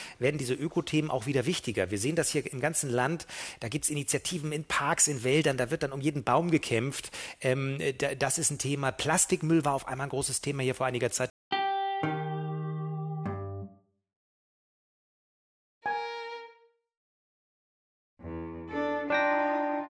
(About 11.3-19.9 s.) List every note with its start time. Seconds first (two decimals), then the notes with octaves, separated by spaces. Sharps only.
11.52 G4
12.03 D#3
13.26 G2
15.86 A#4 G#5
18.21 E2
18.69 D4 A4
19.10 D4 D#4 F4 G5 A#6